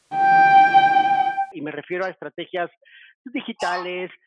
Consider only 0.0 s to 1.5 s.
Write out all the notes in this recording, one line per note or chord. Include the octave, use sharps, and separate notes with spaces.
G5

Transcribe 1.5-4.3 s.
Y me refiero a estrategias digitales,